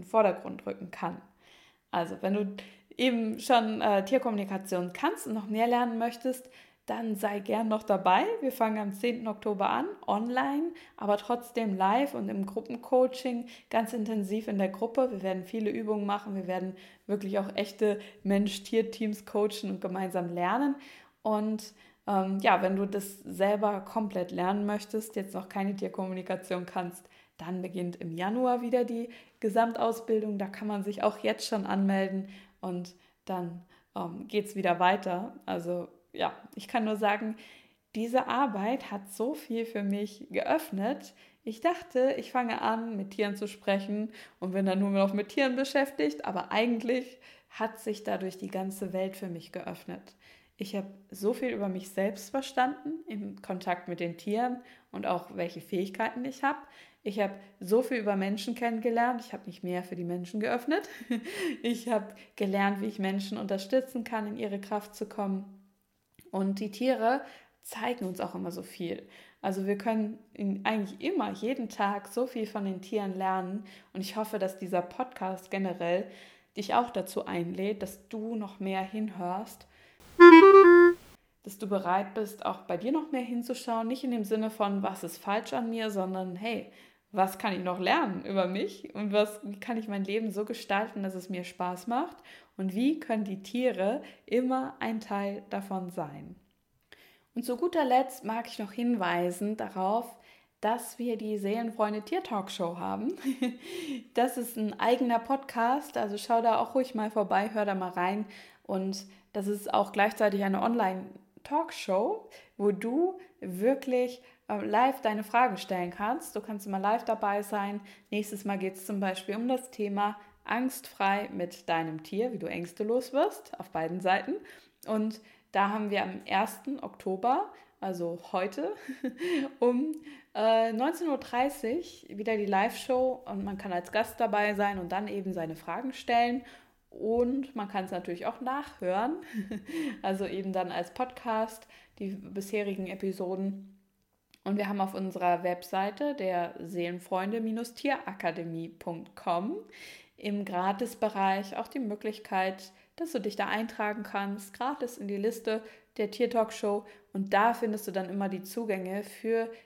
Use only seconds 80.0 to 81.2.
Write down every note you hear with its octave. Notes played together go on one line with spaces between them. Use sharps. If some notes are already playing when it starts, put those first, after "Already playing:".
F4
E4
G4
G4
F4